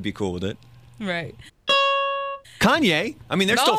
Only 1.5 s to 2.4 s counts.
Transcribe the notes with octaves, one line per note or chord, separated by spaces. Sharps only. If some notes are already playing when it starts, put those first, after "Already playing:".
C#5